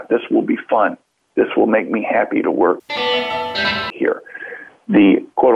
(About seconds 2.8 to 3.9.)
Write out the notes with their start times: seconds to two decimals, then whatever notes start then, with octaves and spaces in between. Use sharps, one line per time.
2.90 D4
2.97 B3 A5 D6
3.13 E5 A5
3.30 E5 A5
3.55 G3 G6
3.64 A3 B5 E6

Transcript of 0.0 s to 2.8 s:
this will be fun. This will make me happy to work